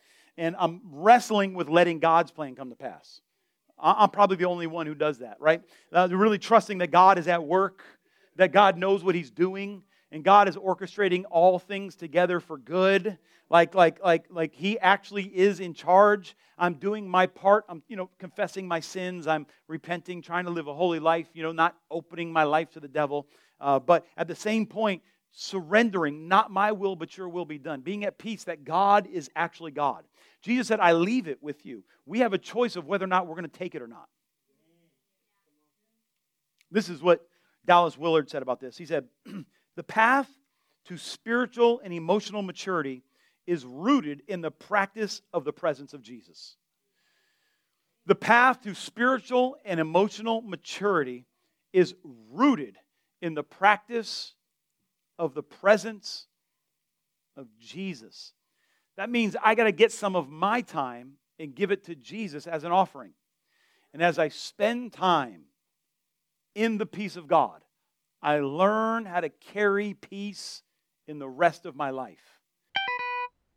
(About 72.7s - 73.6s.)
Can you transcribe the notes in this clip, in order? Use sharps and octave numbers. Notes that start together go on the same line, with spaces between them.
G5
B4
B4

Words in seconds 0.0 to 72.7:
And I'm wrestling with letting God's plan come to pass. I'm probably the only one who does that, right? Uh, really trusting that God is at work, that God knows what He's doing, and God is orchestrating all things together for good. Like, like, like, like He actually is in charge. I'm doing my part. I'm, you know, confessing my sins. I'm repenting, trying to live a holy life. You know, not opening my life to the devil. Uh, but at the same point, surrendering, not my will, but your will be done. Being at peace that God is actually God. Jesus said, I leave it with you. We have a choice of whether or not we're going to take it or not. This is what Dallas Willard said about this. He said, The path to spiritual and emotional maturity is rooted in the practice of the presence of Jesus. The path to spiritual and emotional maturity is rooted in the practice of the presence of Jesus. That means I got to get some of my time and give it to Jesus as an offering. And as I spend time in the peace of God, I learn how to carry peace in the rest of my life.